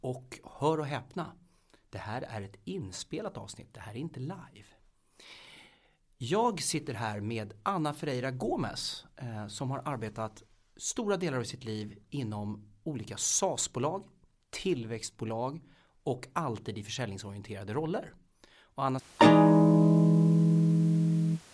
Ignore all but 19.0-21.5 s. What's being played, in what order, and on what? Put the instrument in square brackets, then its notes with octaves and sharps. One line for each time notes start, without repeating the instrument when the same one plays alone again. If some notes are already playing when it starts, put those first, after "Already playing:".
[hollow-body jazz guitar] E3 G#3 D4 D#4 D5 A#5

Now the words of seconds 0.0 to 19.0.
och hör och häpna, det här är ett inspelat avsnitt, det här är inte live. Jag sitter här med Anna Ferreira Gomes eh, som har arbetat stora delar av sitt liv inom olika SAS-bolag, tillväxtbolag och alltid i försäljningsorienterade roller. Och Anna